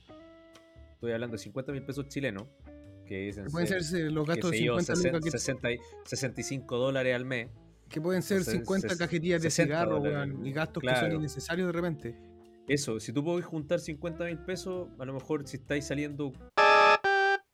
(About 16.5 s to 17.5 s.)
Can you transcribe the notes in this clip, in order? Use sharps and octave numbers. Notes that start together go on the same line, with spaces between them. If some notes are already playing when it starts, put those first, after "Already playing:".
G#4 D5 D#5 A5 E6
G4